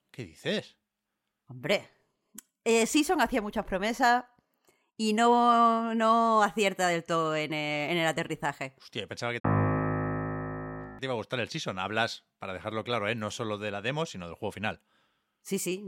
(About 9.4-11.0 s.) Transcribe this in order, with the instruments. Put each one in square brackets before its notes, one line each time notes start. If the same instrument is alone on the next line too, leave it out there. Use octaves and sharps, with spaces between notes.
[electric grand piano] G#1